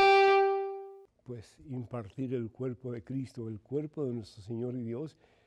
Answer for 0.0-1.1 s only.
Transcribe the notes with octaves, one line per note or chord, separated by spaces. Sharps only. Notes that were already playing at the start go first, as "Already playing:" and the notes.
Already playing: G4